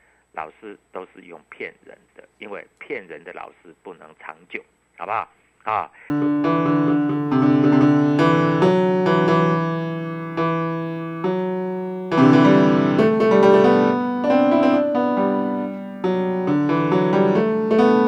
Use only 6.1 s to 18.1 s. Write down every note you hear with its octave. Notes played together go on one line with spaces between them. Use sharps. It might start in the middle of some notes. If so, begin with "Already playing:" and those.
Already playing: D3
D3
E3
D3
D3
D3
C3
D3
D3
C3
D3
E3
F#3
E3
E3
E3
F#3
E3
C3
D3
E3
G3
A3
A3
G3
G3
A3
B3
D4
C4
E4
C4
D4
B3
G3
F#3
D3
E3
F#3
G3
A3
A3
B3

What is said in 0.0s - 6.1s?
老师都是用骗人的，因为骗人的老师不能长久，好不好？啊，